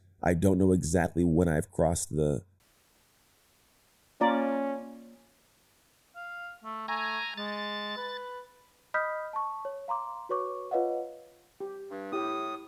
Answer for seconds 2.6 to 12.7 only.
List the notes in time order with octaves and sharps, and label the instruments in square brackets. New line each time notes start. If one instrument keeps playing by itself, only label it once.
[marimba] A#3 A#5 [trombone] C#4 [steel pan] F4 D5
[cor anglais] F5
A3
[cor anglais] A3 [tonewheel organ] G#5 A#5
[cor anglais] G#3 [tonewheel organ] A6
[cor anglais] B4
[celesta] D#5 B5 D#6 F6 G6 B6
A5 C#6
C#5
F5 A#5 C6 D6
F#4 B4 C#5 C#6 D6
F4 B4 C#5 D#5 F5 F#5
[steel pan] G4
[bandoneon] G2
[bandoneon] A2 D#6 [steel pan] E4 G4